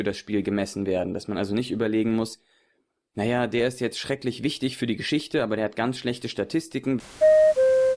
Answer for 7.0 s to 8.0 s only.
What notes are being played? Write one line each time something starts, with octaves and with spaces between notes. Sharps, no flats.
D#5
C5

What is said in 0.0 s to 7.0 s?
das Spiel gemessen werden, dass man also nicht überlegen muss, naja, der ist jetzt schrecklich wichtig für die Geschichte, aber der hat ganz schlechte Statistiken,